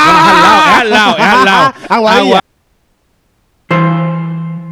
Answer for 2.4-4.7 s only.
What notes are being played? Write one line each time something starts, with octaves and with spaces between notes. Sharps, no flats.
E3 C5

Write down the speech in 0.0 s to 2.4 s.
¡Ah! Bueno, es al lado, es al lado, es al lado. Aguadilla.